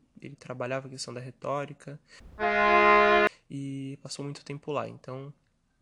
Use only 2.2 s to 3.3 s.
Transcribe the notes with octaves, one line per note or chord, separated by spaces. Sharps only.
G#3 F4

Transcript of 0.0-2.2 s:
ele trabalhava a questão da retórica